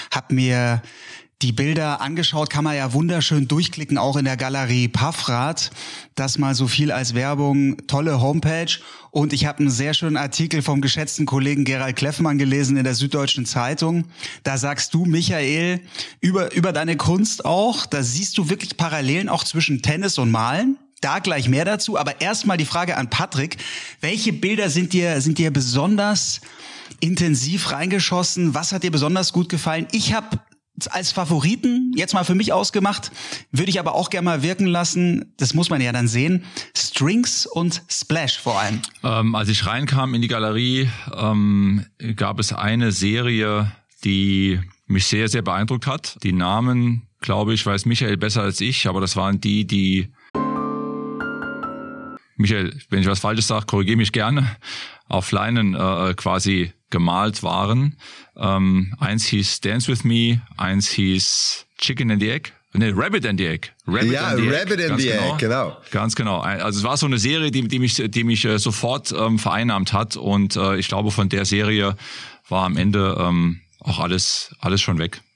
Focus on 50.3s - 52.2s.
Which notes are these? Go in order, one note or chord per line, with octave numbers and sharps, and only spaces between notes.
D3 A3 C4 C6
D6
F6
F6
E6